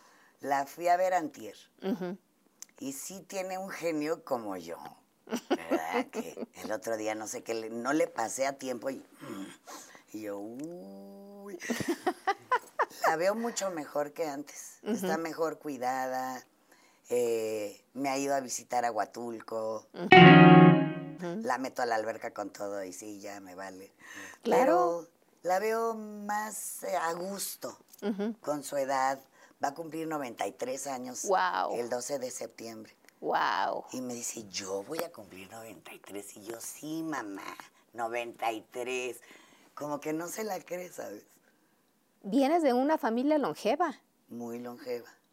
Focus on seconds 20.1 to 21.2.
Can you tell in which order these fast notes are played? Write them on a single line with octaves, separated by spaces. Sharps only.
F#4 F3 D#3 C#4 D#4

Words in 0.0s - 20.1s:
la fui a ver antier y sí tiene un genio como yo. ¿Verdad? que el otro día no sé qué, le- no le pasé a tiempo y, mm, y yo, uy. La veo mucho mejor que antes. Está mejor cuidada. eh, me ha ido a visitar a Huatulco.